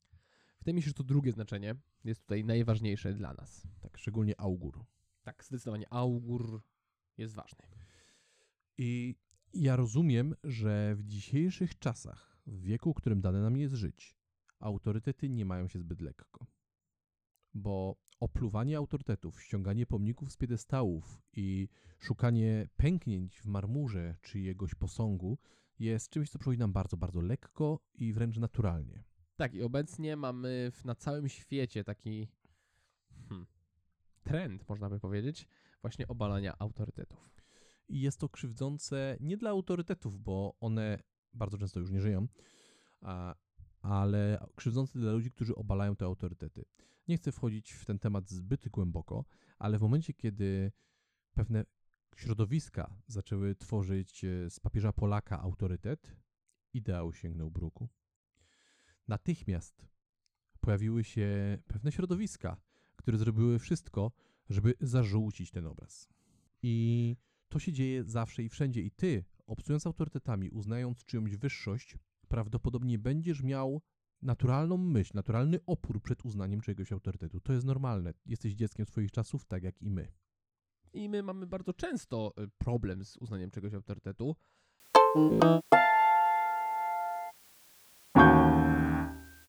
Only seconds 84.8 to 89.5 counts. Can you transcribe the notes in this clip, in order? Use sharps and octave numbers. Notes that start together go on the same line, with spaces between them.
A4 C5
D#3
A1
E3 D#4
F5 A5
A1 D#2 F#4 C#6 G6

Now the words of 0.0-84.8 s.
Wydaje mi się, że to drugie znaczenie jest tutaj najważniejsze dla nas. Tak, szczególnie augur. Tak, zdecydowanie augur jest ważny. I ja rozumiem, że w dzisiejszych czasach, w wieku, w którym dane nam jest żyć, autorytety nie mają się zbyt lekko. Bo opluwanie autorytetów, ściąganie pomników z piedestałów i szukanie pęknięć w marmurze czyjegoś posągu jest czymś, co przychodzi nam bardzo, bardzo lekko i wręcz naturalnie. Tak, i obecnie mamy w, na całym świecie taki hmm, trend, można by powiedzieć, właśnie obalania autorytetów. I jest to krzywdzące nie dla autorytetów, bo one bardzo często już nie żyją, a, ale krzywdzące dla ludzi, którzy obalają te autorytety. Nie chcę wchodzić w ten temat zbyt głęboko, ale w momencie, kiedy pewne środowiska zaczęły tworzyć e, z papieża Polaka autorytet, ideał sięgnął bruku. Natychmiast pojawiły się pewne środowiska, które zrobiły wszystko, żeby zażółcić ten obraz. I to się dzieje zawsze i wszędzie. I ty, obcując autorytetami, uznając czyjąś wyższość, prawdopodobnie będziesz miał naturalną myśl, naturalny opór przed uznaniem czegoś autorytetu. To jest normalne. Jesteś dzieckiem swoich czasów, tak jak i my. I my mamy bardzo często y, problem z uznaniem czegoś autorytetu.